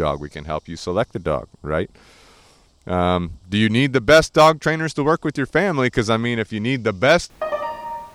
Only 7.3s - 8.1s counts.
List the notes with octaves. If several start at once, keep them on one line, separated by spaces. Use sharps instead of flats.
D#5
D5
A#5